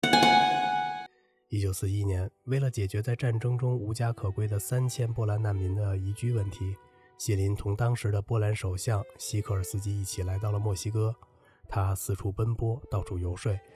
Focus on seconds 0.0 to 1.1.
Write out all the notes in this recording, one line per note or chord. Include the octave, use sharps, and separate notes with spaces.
F#5
G#5
F#5